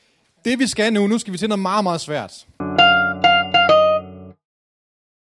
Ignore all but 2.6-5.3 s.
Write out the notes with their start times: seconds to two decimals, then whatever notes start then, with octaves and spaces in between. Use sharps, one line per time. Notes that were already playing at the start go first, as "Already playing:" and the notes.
Already playing: F#2 D3
2.78 F5
3.24 F5
3.54 F5
3.69 D#5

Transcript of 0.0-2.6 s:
Det vi skal nu, nu skal vi til noget meget, meget svært.